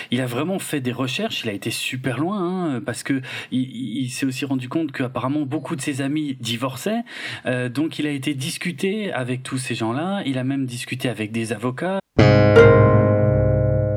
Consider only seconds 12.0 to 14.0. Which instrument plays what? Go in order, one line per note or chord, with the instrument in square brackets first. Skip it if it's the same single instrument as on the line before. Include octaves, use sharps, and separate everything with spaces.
[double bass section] C2 [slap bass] G#2
[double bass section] C2 A2 [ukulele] A#4 C5
[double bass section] C2